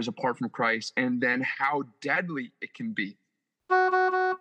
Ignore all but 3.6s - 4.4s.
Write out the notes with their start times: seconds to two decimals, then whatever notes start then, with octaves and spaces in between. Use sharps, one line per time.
3.71 F#4
3.92 F#4
4.12 F#4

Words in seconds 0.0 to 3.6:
is apart from Christ, and then how deadly it can be